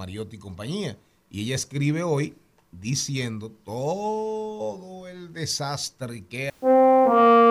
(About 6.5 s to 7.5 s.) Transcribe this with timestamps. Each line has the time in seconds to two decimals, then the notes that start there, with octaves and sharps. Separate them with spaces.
6.63 C4
7.06 A#3